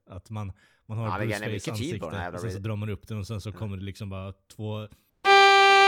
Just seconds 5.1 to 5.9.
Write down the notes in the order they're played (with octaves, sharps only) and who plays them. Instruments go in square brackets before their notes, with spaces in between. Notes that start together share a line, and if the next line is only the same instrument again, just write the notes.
[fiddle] G4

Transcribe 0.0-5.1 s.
Att man, man har Ja, Bruce Waynes på ansikte och sen så drar man upp den och sen så kommer det liksom bara två